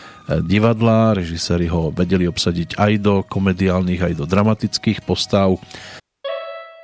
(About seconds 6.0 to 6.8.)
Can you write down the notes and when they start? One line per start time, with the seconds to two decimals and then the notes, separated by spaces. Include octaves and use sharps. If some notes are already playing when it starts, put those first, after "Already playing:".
6.25 C#5
6.29 E5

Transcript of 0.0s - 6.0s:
divadla. Režiséri ho vedeli obsadiť aj do komediálnych, aj do dramatických postav.